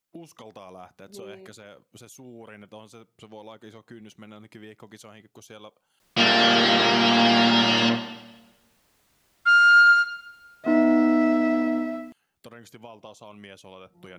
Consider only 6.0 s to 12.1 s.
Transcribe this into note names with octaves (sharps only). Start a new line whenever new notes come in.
A#2 G3 A3 A#3
F6
B3 D#4 E5